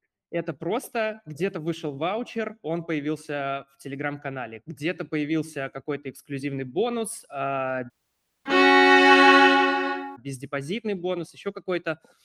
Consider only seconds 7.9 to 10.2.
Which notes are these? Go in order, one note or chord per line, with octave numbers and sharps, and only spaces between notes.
C#4 F#4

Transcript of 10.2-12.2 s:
бездепозитный бонус, еще какой-то,